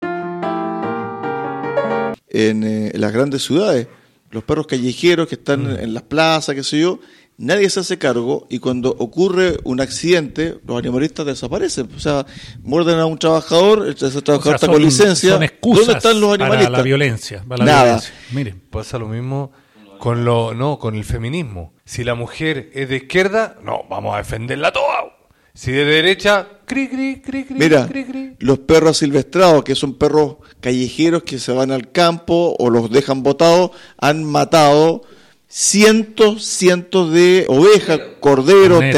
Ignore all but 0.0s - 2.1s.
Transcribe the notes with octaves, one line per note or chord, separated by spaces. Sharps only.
F3 F4
F3
A3 E4 G4
A3
A#2 G4 A#4
A#2
C#3 G4 A#4
C#4
C#3 A#4
C#5
A3
G4 A#4